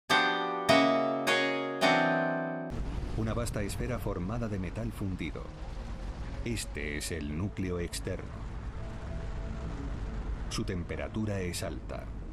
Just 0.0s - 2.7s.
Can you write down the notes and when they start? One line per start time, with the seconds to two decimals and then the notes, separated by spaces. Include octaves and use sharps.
0.10 F3 B3 D4 F#4 G4 C5
0.69 C#3 A#3 E4 F#4 D#5 E5
1.27 F#4 G#4 A#4 C#5 D#5 F5
1.81 E3 F#3 C4 D4 F#4 D#5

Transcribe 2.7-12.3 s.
Una vasta esfera formada de metal fundido. Este es el núcleo externo. Su temperatura es alta,